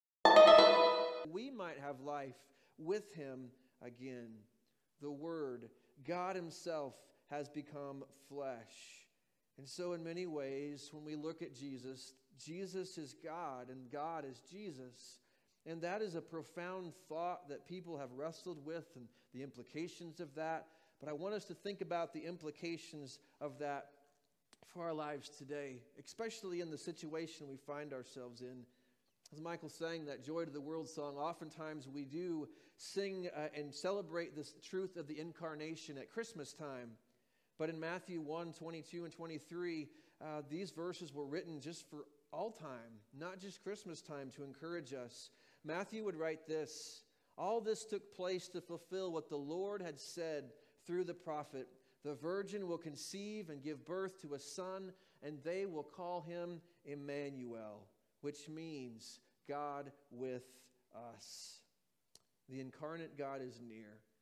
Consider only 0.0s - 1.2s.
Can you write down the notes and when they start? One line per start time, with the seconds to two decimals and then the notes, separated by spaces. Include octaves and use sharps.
0.25 A5
0.36 D#5
0.47 E5
0.58 B4